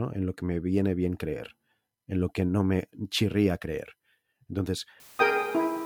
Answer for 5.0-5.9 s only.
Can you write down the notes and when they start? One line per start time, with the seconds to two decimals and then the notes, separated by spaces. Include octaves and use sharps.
5.19 G#4 A#4 G5 D#6
5.55 E4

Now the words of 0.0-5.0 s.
¿no? en lo que me viene bien creer, en lo que no me chirría creer. Entonces,